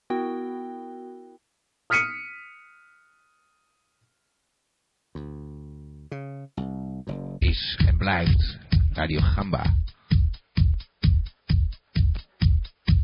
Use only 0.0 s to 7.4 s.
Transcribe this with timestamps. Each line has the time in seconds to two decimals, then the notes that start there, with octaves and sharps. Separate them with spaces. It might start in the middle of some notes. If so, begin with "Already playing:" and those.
0.10 B3 E4 F#4 A#4 G5
1.90 D#6 F6 B6 C#7 D#7
5.15 D2
6.11 C#3
6.57 C2
7.07 F#1 F#2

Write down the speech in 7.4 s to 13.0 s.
is en blijft Radio Gamba.